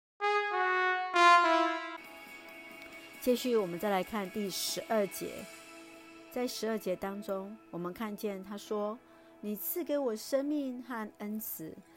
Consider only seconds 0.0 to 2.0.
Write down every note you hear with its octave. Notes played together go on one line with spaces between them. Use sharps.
G#4
F#4
F4
E4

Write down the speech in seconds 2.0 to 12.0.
继续，我们再来看第十二节，在十二节当中，我们看见他说。你赐给我生命和恩慈，